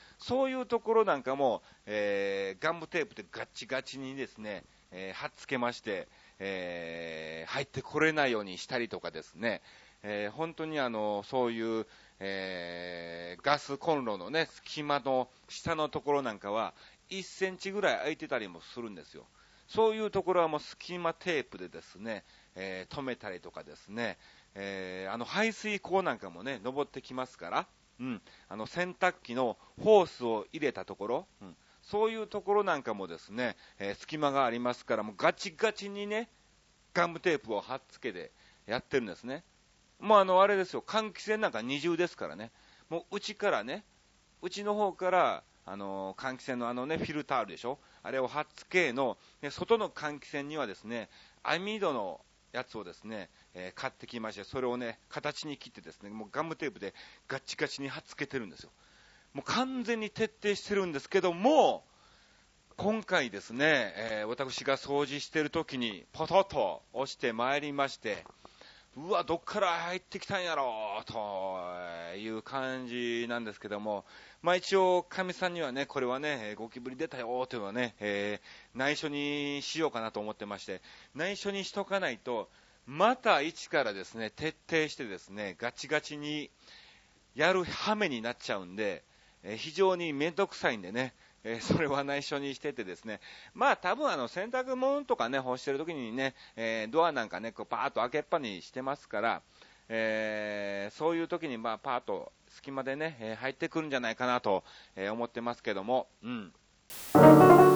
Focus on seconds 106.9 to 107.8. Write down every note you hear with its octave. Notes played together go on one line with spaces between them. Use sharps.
D3 F#3 A#3
D#4
F#4
F4
F#4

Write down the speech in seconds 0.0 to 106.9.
そういうところなんかも、えー、ガムテープでガッチガチにですね、えー、貼っつけまして、えー、入ってこれないようにしたりとかですね、えー、本当にあの、そういう、えー、ガスコンロのね、隙間の下のところなんかは、1センチぐらい空いてたりもするんですよ。そういうところはもう隙間テープでですね、えー、止めたりとかですね、えー、あの排水口なんかもね、登ってきますから、うん、あの洗濯機のホースを入れたところ、うん、そういうところなんかもですね、えー、隙間がありますから、もうガチガチにね、ガムテープを貼っつけてやってるんですね。もうあの、あれですよ、換気扇なんか二重ですからね。もう内からね、内の方から、あの、換気扇のあのね、フィルターあるでしょ？あれを貼っつけの、で外の換気扇にはですね、網戸のやつをですね、えー、買ってきまして、それをね、形に切ってですね、もうガムテープでガッチガチに貼っつけてるんですよ。もう完全に徹底してるんですけども、今回ですね、えー、私が掃除してる時に、ポトッと押して参りまして、うわ、どっから入ってきたんやろう、という感じなんですけども、まあ一応、神さんにはね、これはね、ゴキブリ出たよ、というのはね、えー、内緒にしようかなと思ってまして、内緒にしとかないと、また一からですね、徹底してですね、ガチガチにやる羽目になっちゃうんで、え、非常にめんどくさいんでね、え、それは内緒にしててですね、まあ多分あの洗濯物とかね、干してる時にね、え、ドアなんかね、こうパーッと開けっぱにしてますから、えー、そういう時にまあパーッと隙間でね、え入ってくるんじゃないかなと、え思ってますけども、うん。